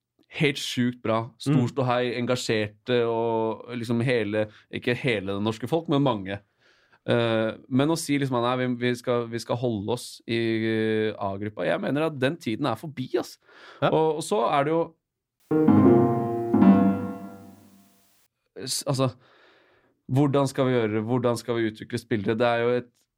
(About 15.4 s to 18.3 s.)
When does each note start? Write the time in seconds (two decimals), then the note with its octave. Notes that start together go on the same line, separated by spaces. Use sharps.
15.51 D#3
15.68 G#2
15.77 C3
15.85 A#2
16.54 G#2
16.62 G2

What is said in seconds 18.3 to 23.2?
Altså Hvordan skal vi gjøre det? Hvordan skal vi utvikle spillere? Det er jo et